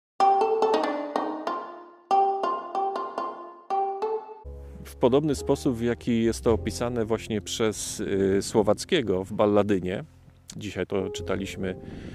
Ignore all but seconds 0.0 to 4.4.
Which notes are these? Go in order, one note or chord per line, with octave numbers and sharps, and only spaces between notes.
G4
A4
A4
D#4
D4
D#4
F4
G4
F4
G4
F4
F4
G4
A4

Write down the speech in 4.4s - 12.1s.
w podobny sposób, w jaki jest to opisane właśnie przez y, Słowackiego w Balladynie. Dzisiaj to czytaliśmy